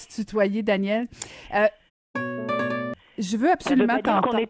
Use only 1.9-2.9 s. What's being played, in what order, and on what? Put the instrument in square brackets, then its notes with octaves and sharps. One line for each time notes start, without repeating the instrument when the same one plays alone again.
[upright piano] B2 [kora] C#5
[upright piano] A3
[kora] D5
[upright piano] B2 [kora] C#5
[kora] D5